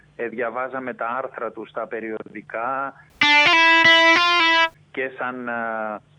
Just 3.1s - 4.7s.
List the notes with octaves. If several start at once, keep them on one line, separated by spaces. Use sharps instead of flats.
D4
F4
E4
E4
F4
E4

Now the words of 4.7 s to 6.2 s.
και σαν α,